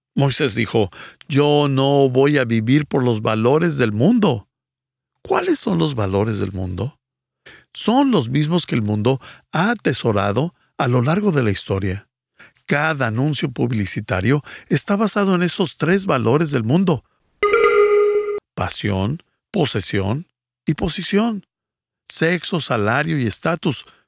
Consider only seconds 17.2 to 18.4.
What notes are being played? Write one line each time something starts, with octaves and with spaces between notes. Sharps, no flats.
G#4
A#4
G#4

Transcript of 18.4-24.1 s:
pasión, posesión y posición. Sexo, salario y estatus,